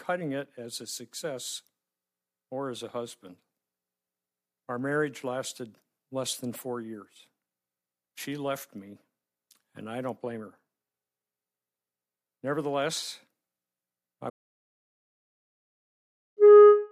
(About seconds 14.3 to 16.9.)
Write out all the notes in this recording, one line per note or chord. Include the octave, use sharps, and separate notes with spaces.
G#4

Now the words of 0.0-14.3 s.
cutting it as a success or as a husband. Our marriage lasted less than four years. She left me, and I don't blame her. Nevertheless, I